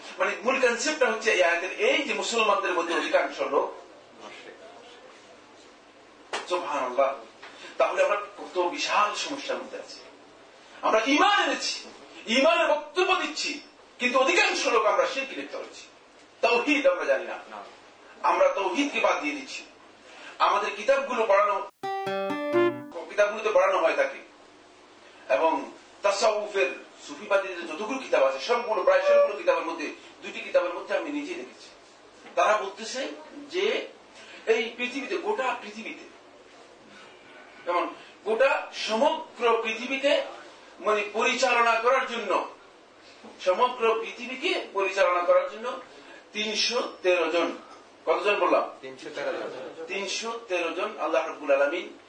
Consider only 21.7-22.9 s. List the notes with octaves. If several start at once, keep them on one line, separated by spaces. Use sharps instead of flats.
G4
G3
D4
B2 F4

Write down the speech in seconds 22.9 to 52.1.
কিতাবগুলোতে পড়ানো হয় থাকে এবং তাসাউফের সুফিবাদীদের যতগুলো কিতাব আছে সবগুলো প্রায় সবগুলো কিতাবের মধ্যে দুটি কিতাবের মধ্যে আমি নিজে দেখেছি। তারা বলতেছে যে এই পৃথিবীতে গোটা পৃথিবীতে যেমন গোটা সমগ্র পৃথিবীতে মানে পরিচালনা করার জন্য সমগ্র পৃথিবীকে পরিচালনা করার জন্য তিনশো তেরো জন কতজন বললাম? তিনশো তেরো জন। আল্লাহ রবুল আলমিন